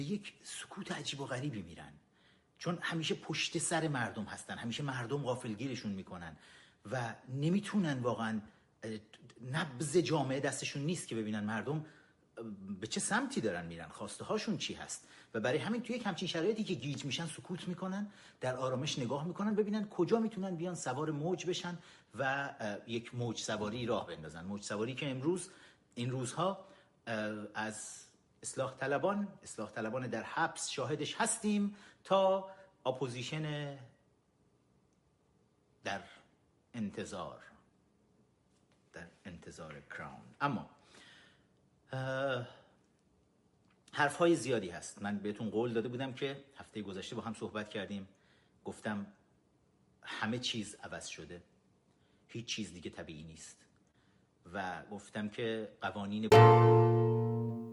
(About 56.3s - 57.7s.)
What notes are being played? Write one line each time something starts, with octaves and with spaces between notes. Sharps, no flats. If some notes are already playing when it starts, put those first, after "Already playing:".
A#2 F4 A4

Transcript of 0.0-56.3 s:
یک سکوت عجیب و غریبی میرن. چون همیشه پشت سر مردم هستن. همیشه مردم غافلگیرشون می‌کنن و نمی‌تونن واقعا نبض جامعه دستشون نیست که ببینن مردم به چه سمتی دارن میرن؟ خواسته هاشون چی هست؟ و برای همین توی یک همچین شرایطی که گیج میشن سکوت می‌کنن در آرامش نگاه می‌کنن ببینن کجا می‌تونن بیان سوار موج بشن و یک موج سواری راه بندازن. موج سواری که امروز این روزها از اصلاح طلبان اصلاح طلبان در حبس شاهدش هستیم تا اپوزیشن در انتظار در انتظار کراون اما حرف های زیادی هست. من بهتون قول داده بودم که هفته گذشته با هم صحبت کردیم. گفتم همه چیز عوض شده. هیچ چیز دیگه طبیعی نیست. و گفتم که قوانین